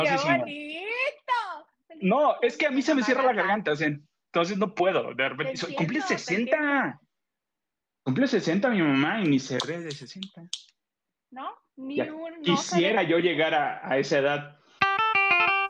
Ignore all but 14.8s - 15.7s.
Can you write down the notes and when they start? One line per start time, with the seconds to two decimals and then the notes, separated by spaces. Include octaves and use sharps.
14.82 G4
14.99 A4
15.15 G4
15.31 F4
15.40 A4
15.47 G4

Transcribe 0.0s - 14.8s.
qué sí, bonito! No, es que a mí se me cierra la garganta, o sea, entonces no puedo. De repente, soy- te 60. Cumple 60 mi mamá y ni se ve de 60. ¿No? Ni Ya un. no Quisiera sabe- yo llegar a, a esa edad.